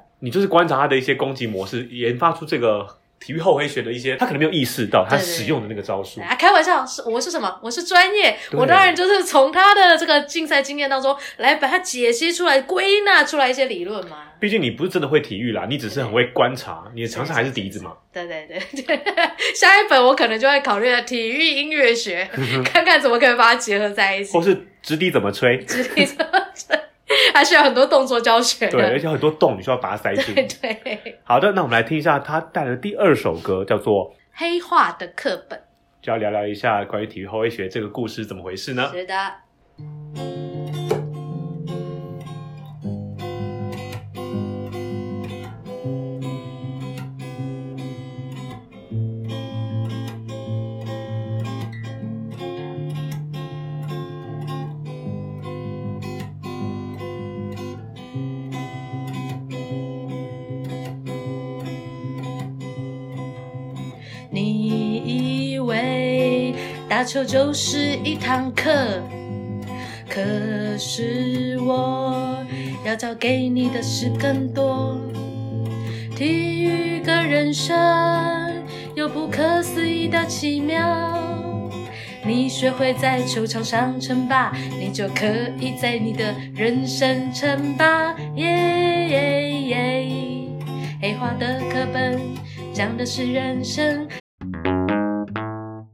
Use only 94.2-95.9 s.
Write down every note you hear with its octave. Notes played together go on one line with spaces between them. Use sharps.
F#2
E2
F#2
G#2
G#2
A2